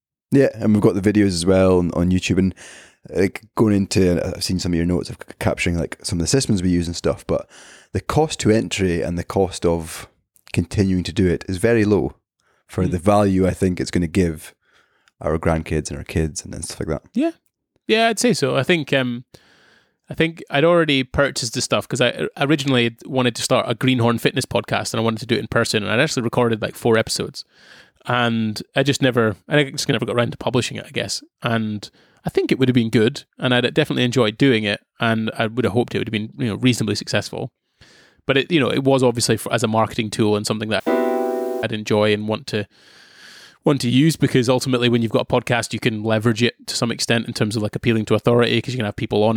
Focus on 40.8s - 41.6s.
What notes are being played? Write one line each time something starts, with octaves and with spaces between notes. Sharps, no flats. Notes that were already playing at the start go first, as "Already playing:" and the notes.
B3 C4 D4 E4 F#4 G4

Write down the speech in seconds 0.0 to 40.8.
Yeah, and we've got the videos as well on, on YouTube, and like going into. I've seen some of your notes of capturing like some of the systems we use and stuff, but the cost to entry and the cost of continuing to do it is very low for mm. the value I think it's going to give our grandkids and our kids and then stuff like that. Yeah, yeah, I'd say so. I think um, I think I'd already purchased the stuff because I originally wanted to start a Greenhorn Fitness podcast and I wanted to do it in person, and I'd actually recorded like four episodes. and I just never, I just never got around to publishing it, I guess. And I think it would have been good, and I'd definitely enjoyed doing it, and I would have hoped it would have been, you know, reasonably successful. But it, you know, it was obviously for, as a marketing tool and something that